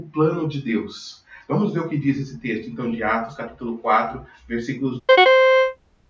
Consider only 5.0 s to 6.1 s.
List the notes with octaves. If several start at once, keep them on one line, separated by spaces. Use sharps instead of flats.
C5
F#4
C5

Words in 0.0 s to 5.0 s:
plano de Deus. Vamos ver o que diz esse texto, então, de Atos, capítulo 4, versículos